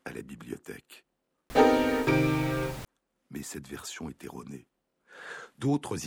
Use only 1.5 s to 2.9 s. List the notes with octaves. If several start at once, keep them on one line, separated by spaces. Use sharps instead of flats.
B3 C4 D#4 G4 A4 A#4
C3 D#3 D7